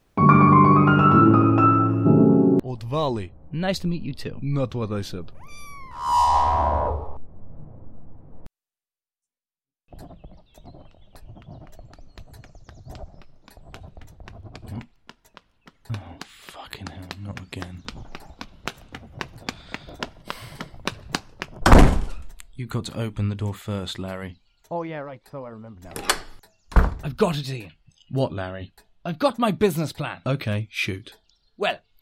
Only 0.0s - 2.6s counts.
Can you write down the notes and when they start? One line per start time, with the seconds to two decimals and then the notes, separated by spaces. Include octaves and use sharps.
0.17 G2 D3 F#3 A3 C#6
0.29 D6
0.41 C#6
0.52 C6
0.64 C#6
0.76 D#6
0.87 F6
0.99 E6
1.11 A2 F3 A3 C#4 E4 E6
1.34 D#6
1.58 E6
2.04 C3 D#3 F#3 A3 C#4